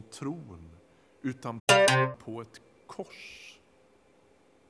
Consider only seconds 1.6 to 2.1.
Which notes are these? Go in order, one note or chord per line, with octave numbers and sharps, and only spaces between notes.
G3 F5
C3 G5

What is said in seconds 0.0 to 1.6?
tron utan